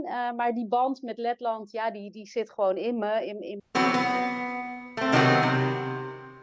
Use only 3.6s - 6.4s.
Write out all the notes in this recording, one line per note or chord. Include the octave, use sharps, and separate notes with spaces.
E3 F#3 B3 C4
B3
A3 C4
C3 D#3 F#3 A3 B3 C4
C3